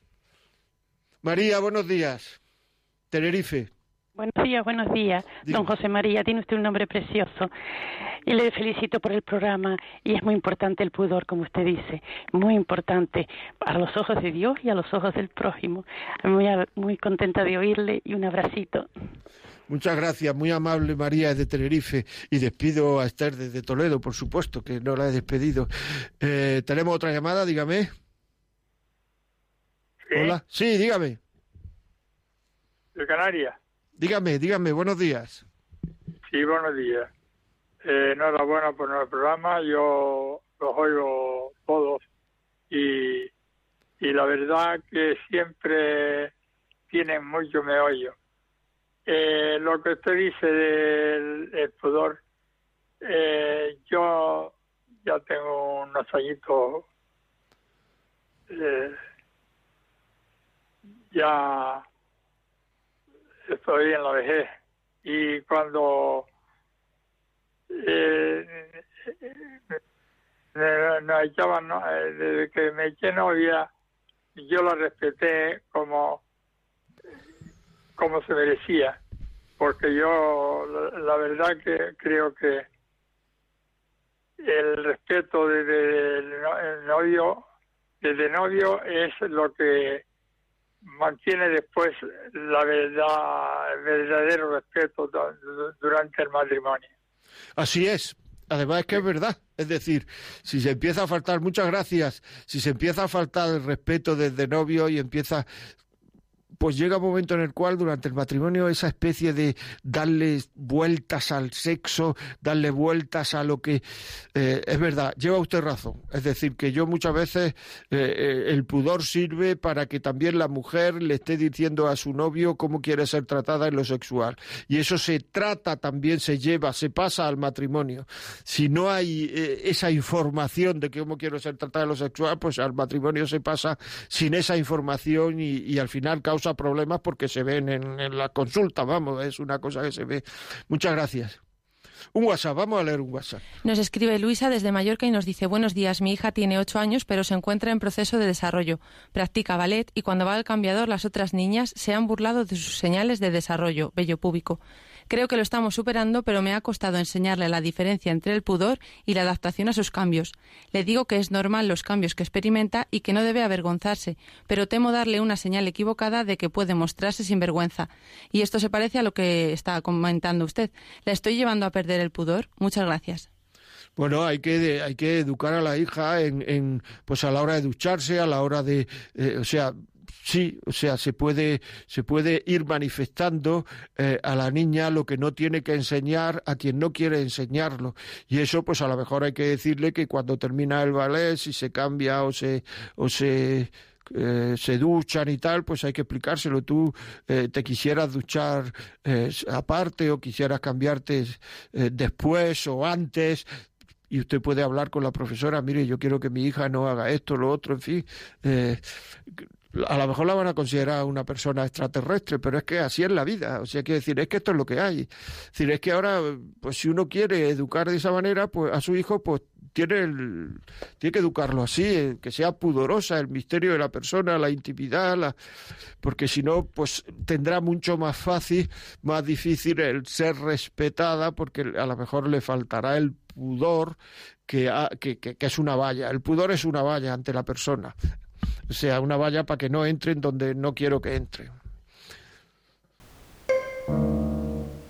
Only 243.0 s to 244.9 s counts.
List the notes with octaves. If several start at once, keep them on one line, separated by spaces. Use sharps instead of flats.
C5
D2 D#3